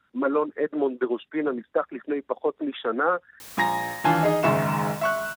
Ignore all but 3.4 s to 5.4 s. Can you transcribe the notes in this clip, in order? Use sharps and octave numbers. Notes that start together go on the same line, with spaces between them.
A#1 G#5 A#5 A#6
D#2 E3 D4 F4 G#5 A5
D#4 G#4 D#5
F#1 G#2 D#3 E5 C#6 E7
E5 C#6 F#6